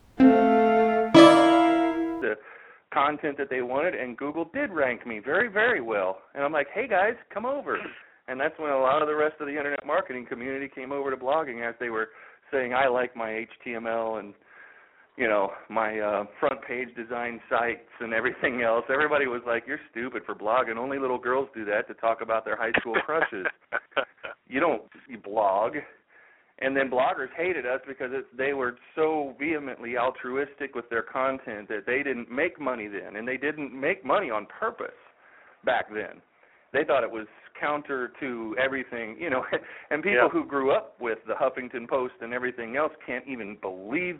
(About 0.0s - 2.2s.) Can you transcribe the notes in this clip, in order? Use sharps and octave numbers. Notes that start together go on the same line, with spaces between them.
A3 C4 F5
E4 A#4 D5 D#5 F5 D6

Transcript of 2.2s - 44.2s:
the content that they wanted, and Google did rank me very, very well. And I'm like, hey guys, come over. And that's when a lot of the rest of the internet marketing community came over to blogging as they were saying, I like my HTML and you know my uh front page design sites and everything else everybody was like you're stupid for blogging. Only little girls do that to talk about their high school crushes. You don't you blog. And then bloggers hated us because it's, they were so vehemently altruistic with their content that they didn't make money then and they didn't make money on purpose back then. They thought it was counter to everything you know and people Yeah. who grew up with the huffington post and everything else can't even believe